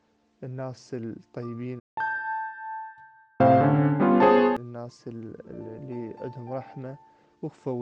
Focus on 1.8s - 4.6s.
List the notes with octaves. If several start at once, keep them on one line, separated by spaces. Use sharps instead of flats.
A5 G6
A2 C3 C4 C5 F5
D3 C#4
G3 B3 C#4 F4
B3 G#4 C5 C#5 A5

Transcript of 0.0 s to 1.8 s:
الناس الطيبين